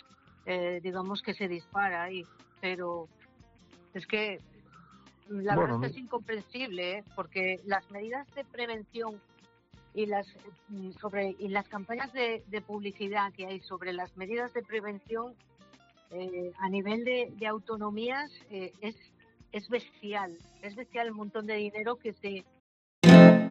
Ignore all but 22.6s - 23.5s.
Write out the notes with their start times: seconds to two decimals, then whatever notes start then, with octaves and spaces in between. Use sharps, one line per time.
23.03 F3
23.06 B3
23.09 C3
23.11 A3
23.14 D#4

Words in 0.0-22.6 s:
eh, digamos que se dispara ahí. Pero es que la Bueno, verdad es que es incomprensible, ¿eh? porque las medidas de prevención y las mm, sobre y las campañas de, de publicidad que hay sobre las medidas de prevención eh, a nivel de, de autonomías eh, es es bestial, es bestial el montón de dinero que se,